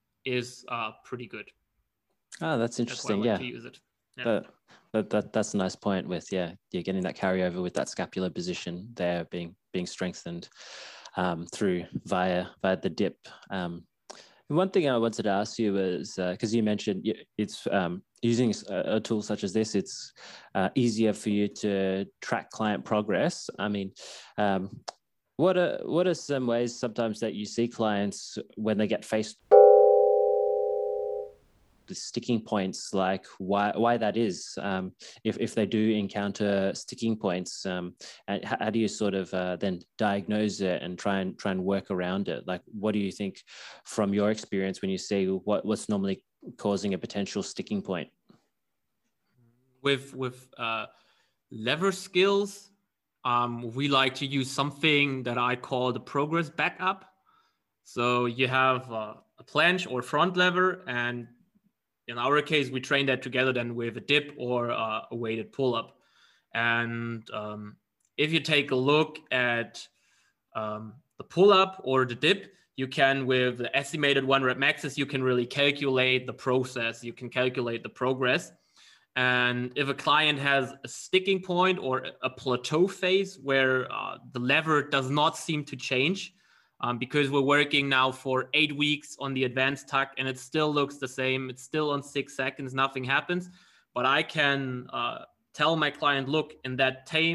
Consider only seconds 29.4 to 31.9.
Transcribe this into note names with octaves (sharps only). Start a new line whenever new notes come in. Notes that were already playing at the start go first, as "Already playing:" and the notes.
G#4 B4 C5 D5 G5